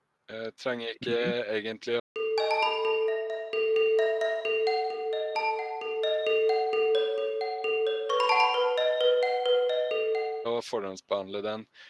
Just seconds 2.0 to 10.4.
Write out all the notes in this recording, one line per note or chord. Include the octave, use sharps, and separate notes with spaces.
A4
D#5 G#5
A5
A4 B5
A4
E5
E5
A4
A4
E5
E5
A4
F#5
A4
D#5
A4 A5
F#5
A4
D#5
A4
F#5
A4
C#5
A4
F#5
A4
C#5
B4 C#6
B5
F#5 A5
B5
B4
D#5
B4
F#5
B4
D#5
A4
F#5